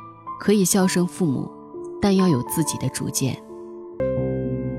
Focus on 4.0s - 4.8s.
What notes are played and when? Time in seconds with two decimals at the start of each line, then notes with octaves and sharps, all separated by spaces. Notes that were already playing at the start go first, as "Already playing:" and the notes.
Already playing: C2 C5
4.17 C2
4.43 B2